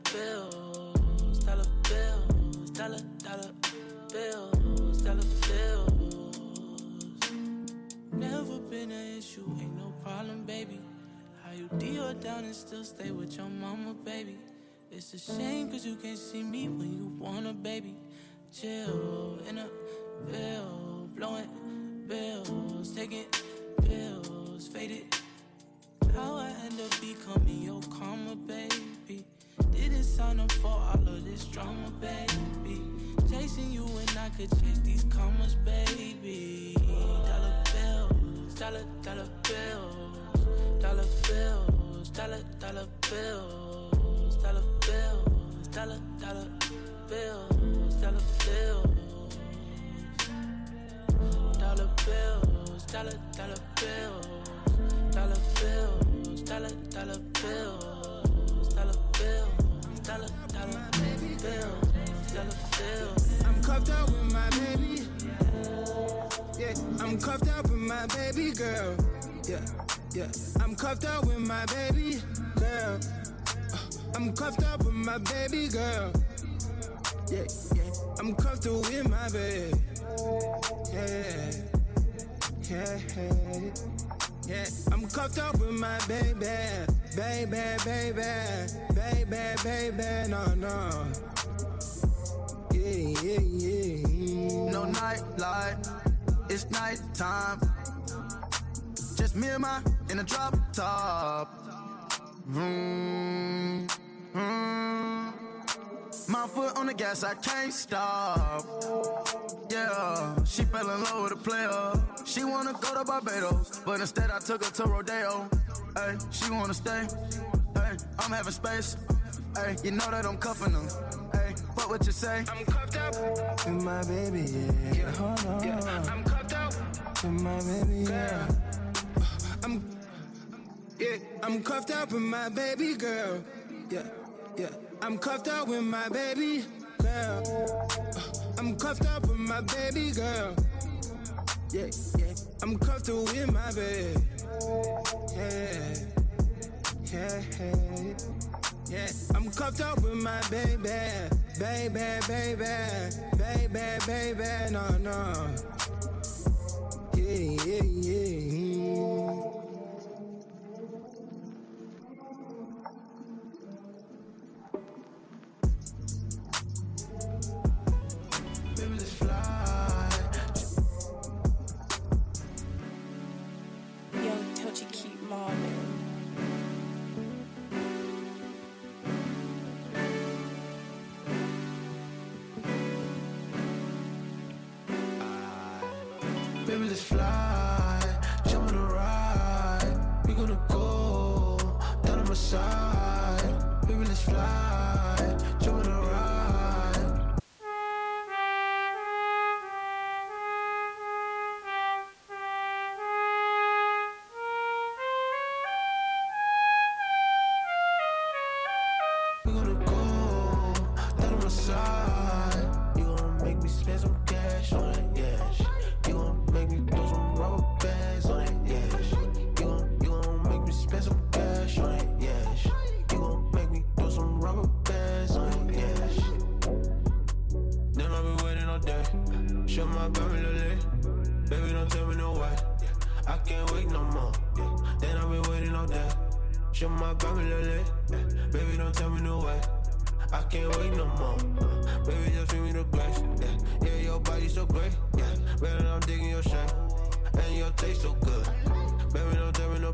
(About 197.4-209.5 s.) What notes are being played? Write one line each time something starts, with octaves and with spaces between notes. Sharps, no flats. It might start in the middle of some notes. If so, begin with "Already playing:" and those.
G#4
G4
G#4
G4
G#4
G#4
G4
G4
G#4
A#4
C5
C#5
G5
G#5
G5
F5
D#5
C#5
G5
D#5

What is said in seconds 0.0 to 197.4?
bills, dollar bills, dollar dollar bills, dollar bills. Never been an issue, ain't no problem, baby. How you deal down and still stay with your mama, baby. It's a shame cause you can't see me when you want a baby. Chill in a bill, blowing bills, taking pills, faded. How I end up becoming your karma, baby. Didn't sign up for all of this drama, baby. Chasing you when I could chase these commas, baby. Dollar bills, dollar, dollar bills, dollar bills, dollar, dollar bills, dollar bills, dollar, dollar bills, dollar bills, dollar bills, dollar, dollar bills, dollar bills, dollar, dollar bills, cuffed up with my baby. Yeah, I'm cuffed up with my baby girl. Yeah, yeah. I'm cuffed up with my baby girl. Uh, I'm cuffed up with my baby girl. Yeah, yeah. I'm comfortable in my bed. Yeah, yeah, yeah. Yeah, I'm cuffed up with my baby, baby, baby, baby, baby, no, no. Yeah, yeah. No night light, it's night time. Just me and my in a drop top. Vroom, vroom. My foot on the gas, I can't stop. Yeah, she fell in love with a player. She wanna go to Barbados, but instead I took her to Rodeo. Hey, she wanna stay. Hey, I'm having space. Hey, you know that I'm cuffing them. Hey, what would you say? I'm cuffed up with my baby, yeah. yeah. Hold on. Yeah, I'm cuffed up with my baby, girl. yeah. I'm, yeah, I'm cuffed up with my baby girl. Yeah, yeah. I'm cuffed up with my baby girl. Uh, I'm cuffed up with my baby girl. Yeah, yeah. I'm comfortable with my. Yeah, yeah, yeah. Yeah, I'm cuffed up with my baby, baby, baby, baby, baby, no, no. Yeah, yeah, yeah. Down on my side. Baby, let's fly. Jump on the ride.